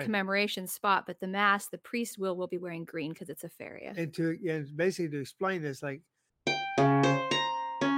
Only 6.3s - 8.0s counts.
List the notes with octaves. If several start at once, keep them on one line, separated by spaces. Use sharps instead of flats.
G5
C#3
C5
A#5
C#4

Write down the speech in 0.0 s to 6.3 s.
commemoration spot, but the mass, the priest will will be wearing green because it's a feria. and to and basically to explain this like